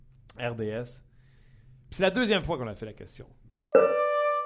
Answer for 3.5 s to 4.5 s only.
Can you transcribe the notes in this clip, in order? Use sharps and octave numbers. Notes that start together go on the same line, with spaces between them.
B4 D5